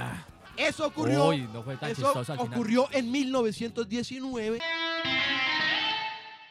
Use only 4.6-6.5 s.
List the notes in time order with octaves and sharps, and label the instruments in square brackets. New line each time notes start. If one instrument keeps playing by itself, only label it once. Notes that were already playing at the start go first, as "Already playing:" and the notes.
Already playing: [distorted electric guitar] E4
C4
C#4
C4
D#4
D#4
A4